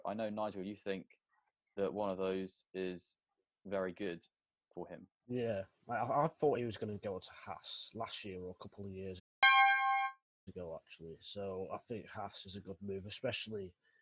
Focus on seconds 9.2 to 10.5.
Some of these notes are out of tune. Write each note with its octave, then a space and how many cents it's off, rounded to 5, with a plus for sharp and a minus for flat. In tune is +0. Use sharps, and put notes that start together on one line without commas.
G5 +15 C6 +45